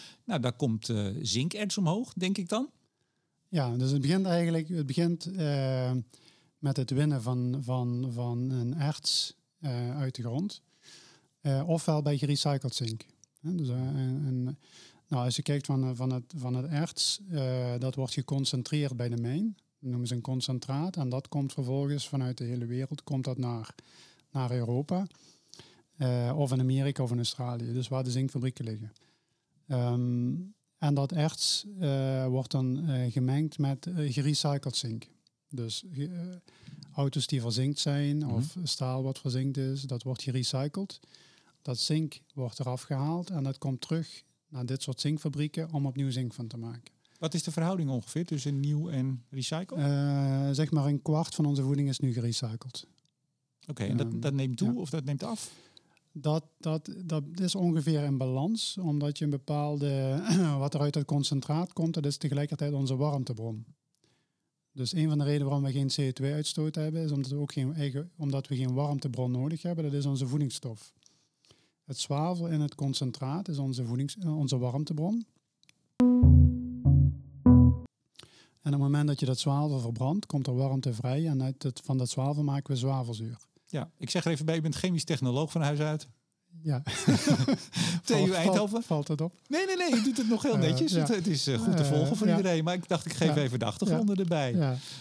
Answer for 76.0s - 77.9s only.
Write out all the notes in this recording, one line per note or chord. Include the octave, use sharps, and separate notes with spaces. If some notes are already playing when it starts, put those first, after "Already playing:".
Already playing: B3
E2 C#3
E2 C#3
E2 B2 B3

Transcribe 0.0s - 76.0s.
Nou, daar komt zinkerts omhoog, denk ik dan. Ja, dus het begint eigenlijk, het begint met het winnen van, van, van een erts uh, uit de grond. Uh, ofwel bij gerecycled zink. dus, uh, en, nou, als je kijkt van, van, het, van het erts, dat wordt geconcentreerd bij de mijn. Dat noemen ze een concentraat. En dat komt vervolgens vanuit de hele wereld komt dat naar, naar Europa. of in Amerika of in Australië. Dus waar de zinkfabrieken liggen. Um, en dat erts wordt dan gemengd met gerecycled zink. Dus uh, auto's die verzinkt zijn mhm. of staal wat verzinkt is, dat wordt gerecycled. Dat zink wordt eraf gehaald en dat komt terug naar dit soort zinkfabrieken om opnieuw zink van te maken. Wat is de verhouding ongeveer tussen nieuw en recycled? Uh, zeg maar een kwart van onze voeding is nu gerecycled. Oké, en dat, ehm, dat neemt toe of dat neemt af? Dat, dat, dat is ongeveer in balans, omdat je een bepaalde, wat er uit het concentraat komt, dat is tegelijkertijd onze warmtebron. Dus een van de redenen waarom we geen CO2-uitstoot hebben, is omdat we ook geen, eigen, omdat we geen warmtebron nodig hebben. Dat is onze voedingsstof. Het zwavel in het concentraat is onze, voedings, eh, onze warmtebron.